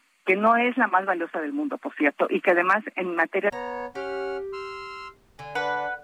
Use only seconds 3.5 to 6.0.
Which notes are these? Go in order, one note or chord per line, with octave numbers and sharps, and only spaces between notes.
B3 C#5 A#5
C#4 G4 F#5 F6
C6 E6 F6
D3 G#5
D4 B4 F#5